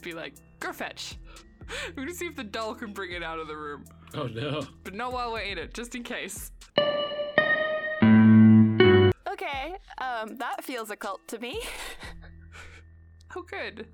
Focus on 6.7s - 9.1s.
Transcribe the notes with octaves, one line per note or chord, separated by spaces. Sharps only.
D5
D#5
A2
G2 F#4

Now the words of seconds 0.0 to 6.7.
be like, "Go fetch." I'm gonna see if the doll can bring it out of the room, Oh no. but not while we're in it, just in case.